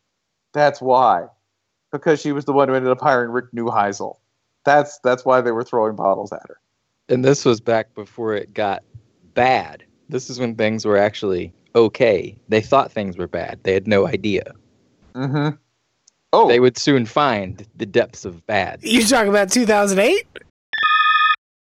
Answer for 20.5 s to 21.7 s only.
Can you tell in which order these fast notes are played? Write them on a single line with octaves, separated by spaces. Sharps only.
A6 G#6 D#6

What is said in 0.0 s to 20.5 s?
That's why. Because she was the one who ended up hiring Rick Neuheisel. That's that's why they were throwing bottles at her. And this was back before it got bad. This is when things were actually okay. They thought things were bad. They had no idea. Mm-hmm. Oh, They would soon find the depths of bad. You talking about 2008?